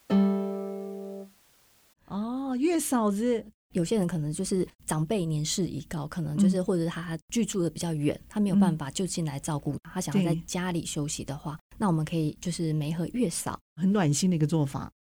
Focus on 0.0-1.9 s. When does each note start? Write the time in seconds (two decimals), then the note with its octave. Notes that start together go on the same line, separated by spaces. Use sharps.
0.10 G3 A4 D5 E5